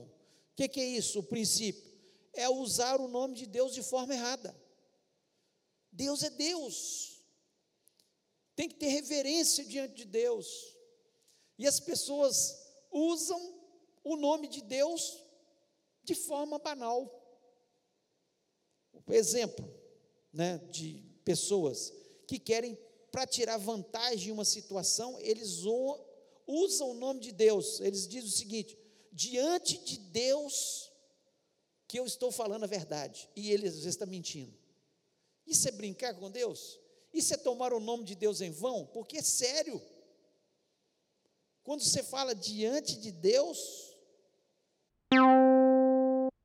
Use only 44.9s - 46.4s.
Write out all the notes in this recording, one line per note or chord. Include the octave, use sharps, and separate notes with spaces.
C4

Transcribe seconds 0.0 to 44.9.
O que, que é isso? O princípio é usar o nome de Deus de forma errada. Deus é Deus. Tem que ter reverência diante de Deus. E as pessoas usam o nome de Deus de forma banal. Exemplo né, de pessoas que querem, para tirar vantagem em uma situação, eles usam o nome de Deus. Eles dizem o seguinte: diante de Deus que eu estou falando a verdade, e ele às vezes está mentindo. Isso é brincar com Deus? Isso é tomar o nome de Deus em vão? Porque é sério. Quando você fala diante de Deus,